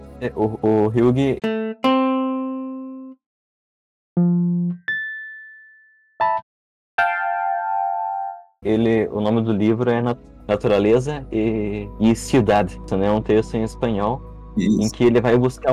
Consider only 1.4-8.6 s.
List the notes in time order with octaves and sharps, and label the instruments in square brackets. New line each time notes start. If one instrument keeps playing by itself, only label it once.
[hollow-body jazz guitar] A3
C4
[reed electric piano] F3
A6
E5 A5 B5
[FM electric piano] F5 G5 A5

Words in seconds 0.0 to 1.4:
É, o, o Hugh,